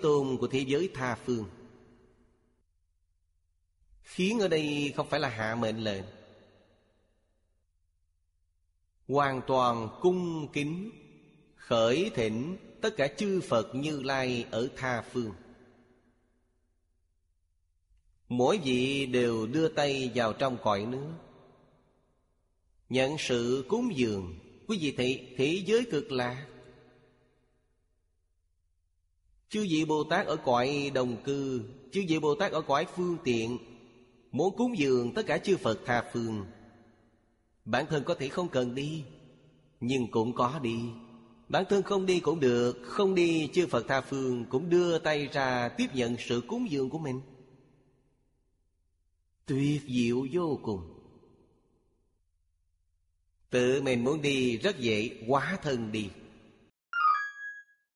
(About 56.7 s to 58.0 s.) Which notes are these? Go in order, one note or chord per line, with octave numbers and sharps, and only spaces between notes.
F6
D#6
D6
G#6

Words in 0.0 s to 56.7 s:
Tôn của thế giới tha phương. Khiến ở đây không phải là hạ mệnh lệnh. Hoàn toàn cung kính, Khởi thỉnh tất cả chư Phật như Lai ở tha phương. Mỗi vị đều đưa tay vào trong cõi nước. Nhận sự cúng dường, Quý vị thị thế giới cực lạc. Chư vị Bồ Tát ở cõi đồng cư, Chư vị Bồ Tát ở cõi phương tiện, Muốn cúng dường tất cả chư Phật tha phương. Bản thân có thể không cần đi, Nhưng cũng có đi. Bản thân không đi cũng được, Không đi chư Phật tha phương Cũng đưa tay ra tiếp nhận sự cúng dường của mình. Tuyệt diệu vô cùng. Tự mình muốn đi rất dễ Quá thân đi.